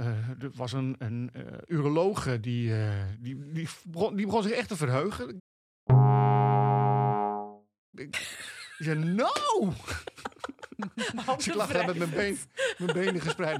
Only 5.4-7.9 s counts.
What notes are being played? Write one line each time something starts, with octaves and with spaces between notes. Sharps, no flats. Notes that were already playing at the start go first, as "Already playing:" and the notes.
G#2 C3